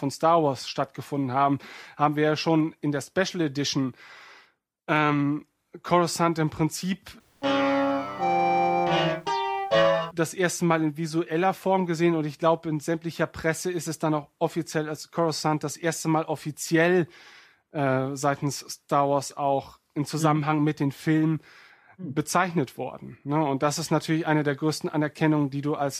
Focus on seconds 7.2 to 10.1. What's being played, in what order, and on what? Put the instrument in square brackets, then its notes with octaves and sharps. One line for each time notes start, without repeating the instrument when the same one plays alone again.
[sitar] G2 C3 [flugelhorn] C#4
[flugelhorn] F3 [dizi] G5
[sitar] D#2 E3
[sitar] G4 [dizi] A#5
[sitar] E3 A3 [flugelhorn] C#5 [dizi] E5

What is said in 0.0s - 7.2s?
von Star Wars stattgefunden haben, haben wir ja schon in der Special Edition ähm, Coruscant im Prinzip